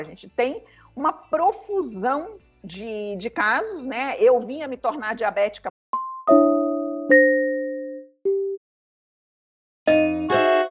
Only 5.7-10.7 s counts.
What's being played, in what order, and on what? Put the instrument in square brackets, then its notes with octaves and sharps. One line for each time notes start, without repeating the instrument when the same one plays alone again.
[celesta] C6
D4 E4 C#5 E5 D#6
D4 C5 A#6
G4
[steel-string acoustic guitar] F2 [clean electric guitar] D#4 [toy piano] D#5
[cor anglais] F#4 [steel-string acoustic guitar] G#4 C5 E5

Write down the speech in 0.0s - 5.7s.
A gente tem uma profusão de, de casos, né? Eu vinha me tornar diabética